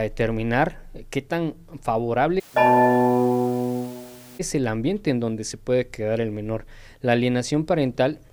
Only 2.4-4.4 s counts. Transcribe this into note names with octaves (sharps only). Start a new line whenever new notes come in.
B2 D#5 A5 B5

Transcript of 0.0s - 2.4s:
determinar qué tan favorable